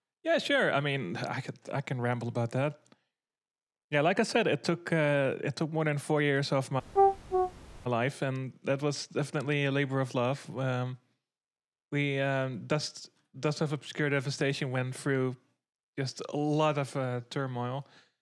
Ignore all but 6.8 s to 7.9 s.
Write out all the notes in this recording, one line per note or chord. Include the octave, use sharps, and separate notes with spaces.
G4
F#4